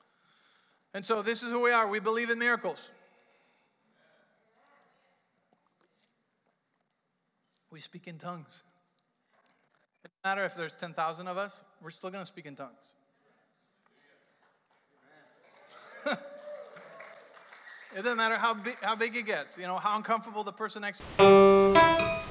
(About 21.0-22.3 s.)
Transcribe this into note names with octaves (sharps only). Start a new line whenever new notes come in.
G3
E4
D#6